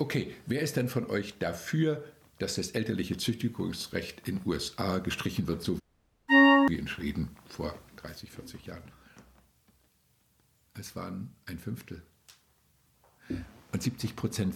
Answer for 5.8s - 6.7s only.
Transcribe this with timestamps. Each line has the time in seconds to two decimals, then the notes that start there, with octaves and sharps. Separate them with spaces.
6.30 C#4 A#5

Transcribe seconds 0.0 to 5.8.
okay, wer ist denn von euch dafür, dass das elterliche Züchtigungsrecht in den USA gestrichen wird, so